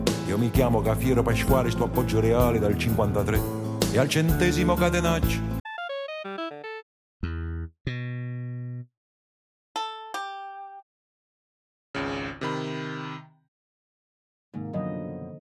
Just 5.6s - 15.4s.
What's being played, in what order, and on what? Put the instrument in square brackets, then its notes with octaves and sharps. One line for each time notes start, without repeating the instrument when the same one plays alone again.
[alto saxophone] A5
F5
C#5
D#5
G3
E4
D3
A4
[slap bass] E2
B2
[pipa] A4
G4
[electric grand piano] G#1 C#2 C#3
C3 D#3 B5
[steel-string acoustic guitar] G#2 [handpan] C3 D#3 A#3
[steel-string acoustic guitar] F#2 B2 [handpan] D3 F3 D#5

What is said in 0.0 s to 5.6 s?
Io mi chiamo Cafiero Pasquale, sto a Poggio Reale dal 53. E al centesimo catenaccio,